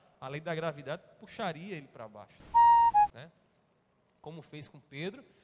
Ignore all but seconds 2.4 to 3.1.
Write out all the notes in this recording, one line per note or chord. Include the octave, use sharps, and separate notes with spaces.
A#5
G#5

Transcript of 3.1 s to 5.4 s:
Né? Como fez com Pedro,